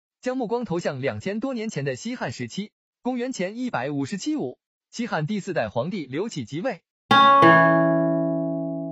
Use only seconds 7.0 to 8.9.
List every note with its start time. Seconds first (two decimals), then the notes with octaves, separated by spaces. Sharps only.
7.11 C#4
7.42 E3